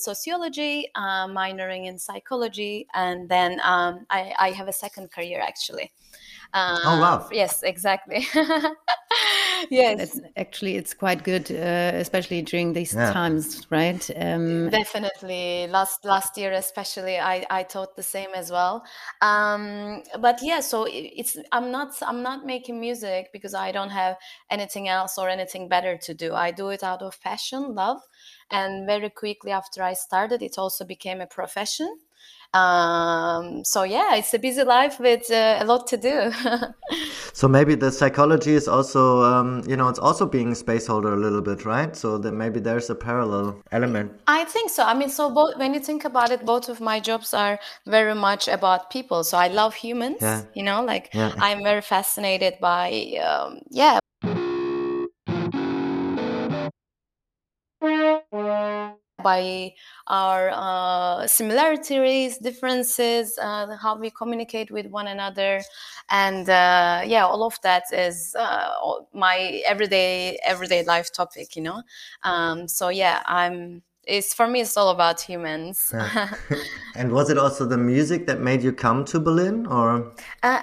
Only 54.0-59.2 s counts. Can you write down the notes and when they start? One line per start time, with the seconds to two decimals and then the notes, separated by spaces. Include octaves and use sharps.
54.24 A2 F3 G#4
54.36 F4 G#4
55.28 A2 E3 F3 F4
55.54 C#4 E4 F#4
56.17 A#3 C4 D#4 A4 B4
56.50 D#3 C#4 F#4 D5
57.82 D#4
58.33 G#3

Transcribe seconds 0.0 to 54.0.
sociology, uh, minoring in psychology, and then um, I I have a second career actually. Oh, wow. Yes, exactly. yes. That's actually it's quite good uh, especially during these Yeah. times right um Definitely, last last year especially, I I taught the same as well. Um, but yeah, so i- it's I'm not I'm not making music because I don't have anything else or anything better to do. I do it out of passion, love, and very quickly after I started, it also became a profession. Um, so yeah, it's a busy life with uh, a lot to do. So maybe the psychology is also, um, you know, it's also being space holder a little bit, right? So that maybe there's a parallel element. I think so. I mean, so both when you think about it, both of my jobs are very much about people. So I love humans. Yeah. You know, like Yeah. I'm very fascinated by, um, yeah,